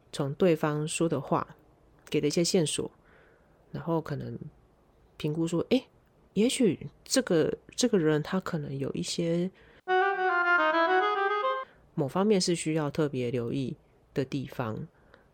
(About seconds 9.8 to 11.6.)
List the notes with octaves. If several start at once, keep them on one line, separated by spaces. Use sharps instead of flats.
F#4
G4
F#4
F4
F4
D#4
E4
F#4
G#4
G4
G#4
C5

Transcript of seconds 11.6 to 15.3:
某方面是需要特别留意的地方，